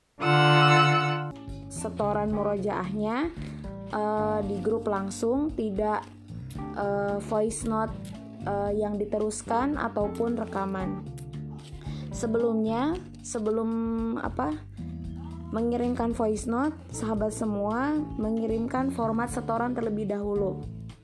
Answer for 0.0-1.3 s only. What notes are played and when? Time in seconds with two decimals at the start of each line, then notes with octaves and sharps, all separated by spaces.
0.20 D3 F4 F#5 E6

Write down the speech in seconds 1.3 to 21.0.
setoran murojaahnya uh, di grup langsung, tidak uh, voice note uh, yang diteruskan ataupun rekaman. Sebelumnya, sebelum apa? mengirimkan voice note, sahabat semua mengirimkan format setoran terlebih dahulu.